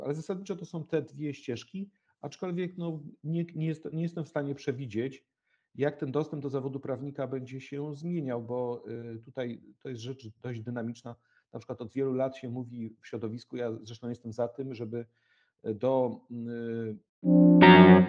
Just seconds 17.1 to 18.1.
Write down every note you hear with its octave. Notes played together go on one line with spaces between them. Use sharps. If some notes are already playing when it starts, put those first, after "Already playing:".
F3 C4 D4
F#2 F#3 A#5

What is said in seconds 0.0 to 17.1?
Ale zasadniczo to są te dwie ścieżki, aczkolwiek no, nie, nie, jest, nie jestem w stanie przewidzieć, jak ten dostęp do zawodu prawnika będzie się zmieniał, bo tutaj to jest rzecz dość dynamiczna. Na przykład od wielu lat się mówi w środowisku, ja zresztą jestem za tym, żeby do,